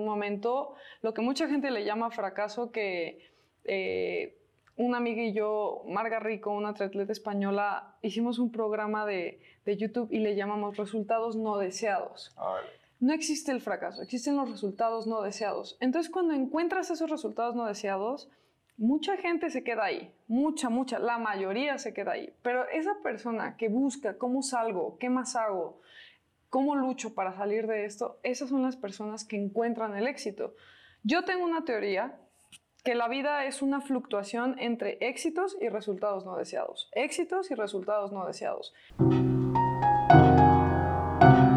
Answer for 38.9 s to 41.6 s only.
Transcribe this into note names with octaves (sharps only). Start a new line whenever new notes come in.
C2 C3 F#3
A#5
G#5
F2 C3 D#3 F#3 F#5
G#5
C#2 C3 F#3 F#5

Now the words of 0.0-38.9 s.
momento, lo que mucha gente le llama fracaso, que eh, una amiga y yo, Marga Rico, una atleta española, hicimos un programa de, YouTube y le llamamos resultados no deseados. No existe el fracaso, existen los resultados no deseados. Entonces, cuando encuentras esos resultados no deseados, mucha gente se queda ahí, mucha, mucha, la mayoría se queda ahí, pero esa persona que busca cómo salgo, qué más hago, cómo lucho para salir de esto, esas son las personas que encuentran el éxito. Yo tengo una teoría que la vida es una fluctuación entre éxitos y resultados no deseados. Éxitos y resultados no deseados,